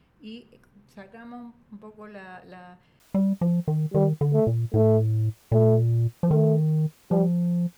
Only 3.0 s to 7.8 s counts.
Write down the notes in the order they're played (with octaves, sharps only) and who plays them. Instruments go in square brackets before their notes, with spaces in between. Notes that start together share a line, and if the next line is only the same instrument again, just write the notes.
[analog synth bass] G3
F3
D#3
[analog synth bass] D#3 [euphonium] G3
[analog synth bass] D3
[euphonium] A3
[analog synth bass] A#2
[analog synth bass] A2 [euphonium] A3
[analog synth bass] A#2 [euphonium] A3
[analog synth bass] F3
[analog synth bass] D#3 [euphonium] A3
[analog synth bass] F3 [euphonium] G3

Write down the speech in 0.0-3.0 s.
y sacamos un poco la, la